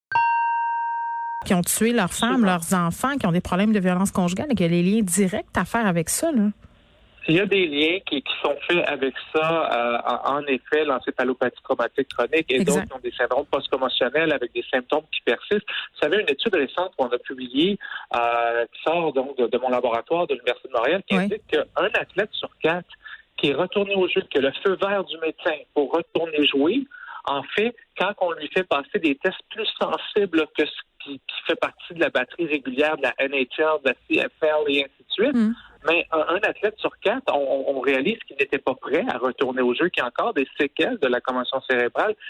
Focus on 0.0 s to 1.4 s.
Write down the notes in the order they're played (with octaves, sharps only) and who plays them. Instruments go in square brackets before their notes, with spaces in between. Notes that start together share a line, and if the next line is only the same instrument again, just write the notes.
[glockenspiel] A#5 G6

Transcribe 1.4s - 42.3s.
qui ont tué leurs femmes, leurs enfants, qui ont des problèmes de violence conjugale et qui ont des liens directs à faire avec ça. Là. Il y a des liens qui, sont faits avec ça, euh, en effet, l'encéphalopathie traumatique chronique et d'autres qui ont des syndromes post-commotionnels avec des symptômes qui persistent. Vous savez, une étude récente qu'on a publiée, euh, qui sort donc de, mon laboratoire de l'Université de Montréal, qui indique qu'un athlète sur quatre qui est retourné au jeu, que le feu vert du médecin pour retourner jouer, en fait, quand on lui fait passer des tests plus sensibles que ce qui, fait partie de la batterie régulière de la NHL, de la CFL et ainsi de suite, mm. mais un, athlète sur quatre, on, réalise qu'il n'était pas prêt à retourner au jeu, qu'il y a encore des séquelles de la convention cérébrale